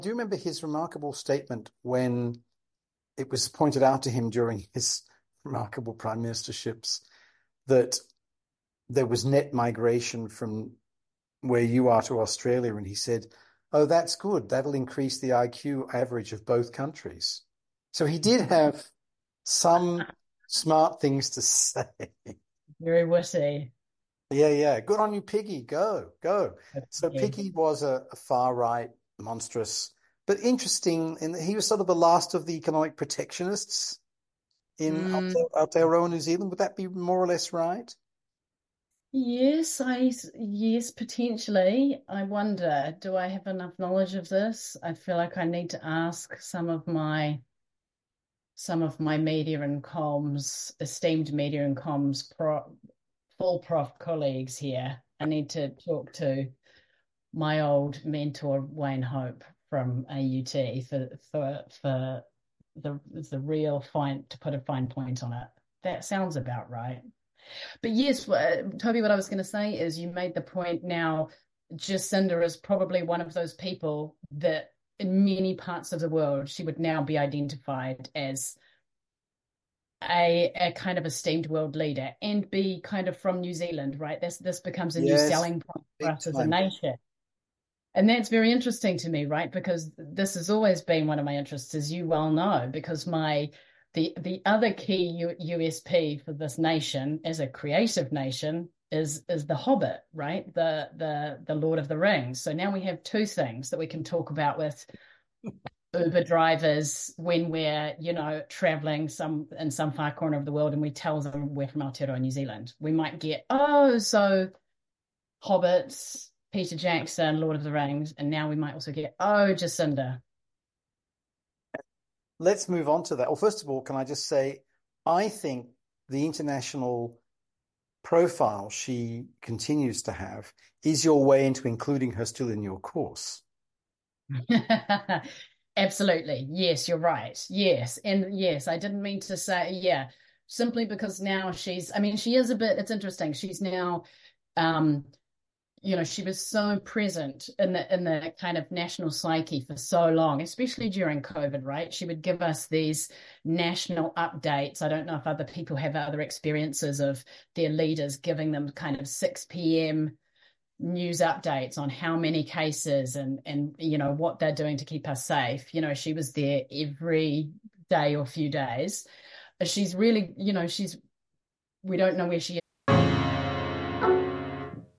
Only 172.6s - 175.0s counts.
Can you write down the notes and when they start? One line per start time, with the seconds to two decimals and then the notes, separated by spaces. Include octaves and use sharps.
172.88 A1 F2 G#2 C#3 G#4 C#5
174.02 F#4 A4 B4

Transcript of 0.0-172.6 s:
do remember his remarkable statement when it was pointed out to him during his remarkable prime ministerships that there was net migration from where you are to Australia. And he said, Oh, that's good. That'll increase the IQ average of both countries. So he did have some smart things to say. Very witty. Yeah, yeah. Good on you, Piggy. Go, go. So Piggy was a, a far right, monstrous but interesting in he was sort of the last of the economic protectionists in Mm, Aotearoa, New Zealand. Would that be more or less right? yes, I yes, potentially. I wonder, do I have enough knowledge of this? I feel like I need to ask some of my some of my media and comms, esteemed media and comms pro, full prof colleagues here. I need to talk to my old mentor Wayne Hope from AUT for for for the the real fine to put a fine point on it. That sounds about right. But yes, uh, Toby, what I was going to say is you made the point now. Jacinda is probably one of those people that in many parts of the world she would now be identified as a, a kind of esteemed world leader and be kind of from New Zealand, right? This this becomes a new selling point for us as a nation. And that's very interesting to me, right? Because this has always been one of my interests, as you well know, because my the the other key USP for this nation as a creative nation is is the Hobbit, right? The the the Lord of the Rings. So now we have two things that we can talk about with Uber drivers when we're, you know, traveling some in some far corner of the world and we tell them we're from Aotearoa, New Zealand. We might get, oh, so Hobbits, Peter Jackson, Lord of the Rings, and now we might also get, oh, Jacinda. Let's move on to that. Well, first of all, can I just say, I think the international profile she continues to have is your way into including her still in your course. Absolutely. Yes, you're right. Yes. And yes, I didn't mean to say, yeah, simply because now she's, I mean, she is a bit, it's interesting. She's now, um, you know, she was so present in the in the kind of national psyche for so long, especially during COVID, right? She would give us these national updates. I don't know if other people have other experiences of their leaders giving them kind of 6 p.m. news updates on how many cases and and you know what they're doing to keep us safe. You know, she was there every day or few days. She's really, you know, she's we don't know where she